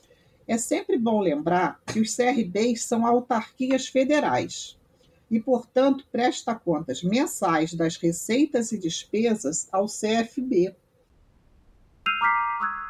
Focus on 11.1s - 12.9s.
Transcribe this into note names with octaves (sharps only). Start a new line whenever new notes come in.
E6 F6 G6 C7 D#7 F7
A#5 D6 F6 G6 B6 C7
C#6 D#6 E6 F#6 G#6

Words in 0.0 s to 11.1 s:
É sempre bom lembrar que os CRBs são autarquias federais, e, portanto, presta contas mensais das receitas e despesas ao CFB